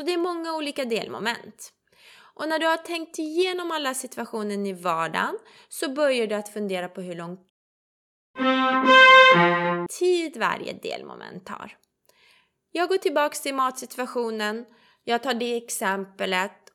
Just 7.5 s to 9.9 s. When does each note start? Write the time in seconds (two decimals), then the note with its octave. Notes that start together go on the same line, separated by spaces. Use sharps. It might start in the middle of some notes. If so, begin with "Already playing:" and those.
8.40 C4
8.85 C5
9.36 F3